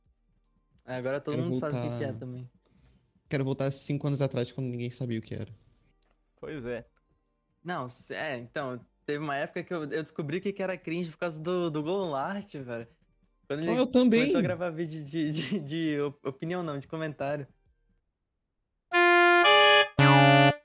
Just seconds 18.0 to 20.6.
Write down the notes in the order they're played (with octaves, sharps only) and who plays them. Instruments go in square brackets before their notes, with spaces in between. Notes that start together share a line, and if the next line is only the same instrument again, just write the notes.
[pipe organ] F4
G#4 D5 G#5
[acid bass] C#3 [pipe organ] D4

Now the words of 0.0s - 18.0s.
Agora todo Quero mundo sabe o que é voltar- também. Quero voltar cinco anos atrás quando ninguém sabia o que era. Pois é. Não, é, então, teve uma época que eu, eu descobri o que que era cringe por causa do, do Golart, velho. Quando ele Ah, eu também. começou a gravar vídeo de, de, de op- opinião, não, de comentário.